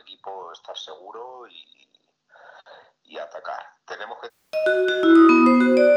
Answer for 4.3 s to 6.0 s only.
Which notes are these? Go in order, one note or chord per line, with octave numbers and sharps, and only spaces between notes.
D#5
F#4
F#4
E4
D#6
B3
C5
F#4
D5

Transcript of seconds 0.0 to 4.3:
equipo estar seguro y, y atacar. Tenemos que